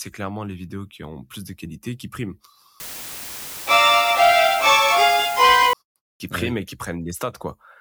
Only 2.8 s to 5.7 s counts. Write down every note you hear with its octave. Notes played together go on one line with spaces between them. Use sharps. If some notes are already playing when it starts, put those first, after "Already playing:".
D5 F5 A#5 D6 E6
E5 F5 G5
C#5 A5 C#6 D6 E6
G#4 F5
B4 F#5 B5 C6 G6